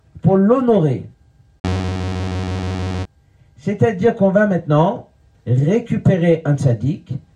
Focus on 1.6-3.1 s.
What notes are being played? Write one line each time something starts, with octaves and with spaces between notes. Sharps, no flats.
F#2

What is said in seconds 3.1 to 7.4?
C'est-à-dire qu'on va maintenant récupérer un tzaddik